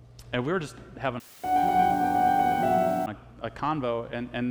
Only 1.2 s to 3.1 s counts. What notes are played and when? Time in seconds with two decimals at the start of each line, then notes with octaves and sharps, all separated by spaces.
1.44 D4 F#5
1.56 G5
1.63 F#3
1.68 F#5
1.79 D4 G5
1.92 F#5
2.01 B3 G5
2.15 F#5
2.21 B3
2.27 G5
2.39 B3 F#5
2.52 G5
2.59 F#3 E5 F#5
2.79 D4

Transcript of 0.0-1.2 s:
and we were just having